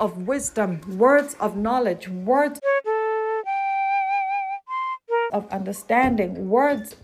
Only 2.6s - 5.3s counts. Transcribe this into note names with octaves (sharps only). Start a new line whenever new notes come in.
C#5
A4
G5
C6
A#4